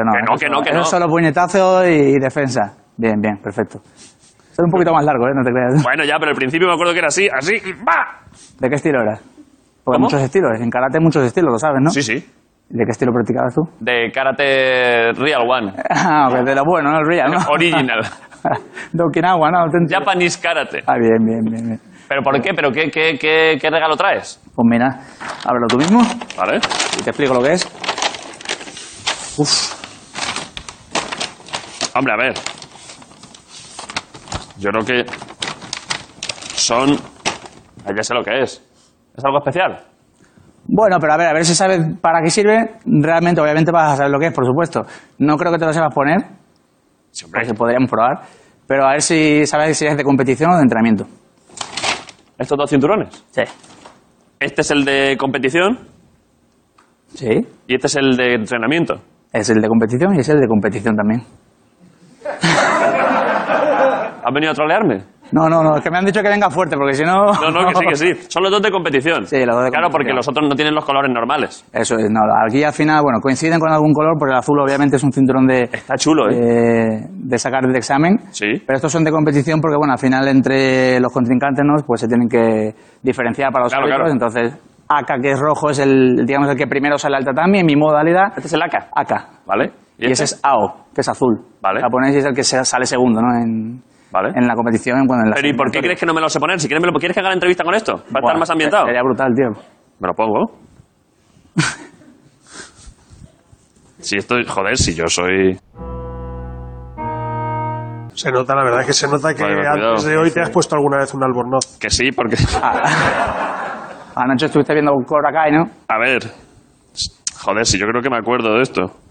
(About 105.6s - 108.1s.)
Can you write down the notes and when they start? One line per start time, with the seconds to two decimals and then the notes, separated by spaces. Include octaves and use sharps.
105.75 B1 E3
106.98 A#2 A#3 D#4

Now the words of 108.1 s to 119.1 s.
Se nota, la verdad es que se nota que Vale, antes de hoy te has puesto alguna vez un albornoz. Que sí, porque... Ah. Anoche estuviste viendo Cobra Kai, ¿no? A ver... Joder, si yo creo que me acuerdo de esto.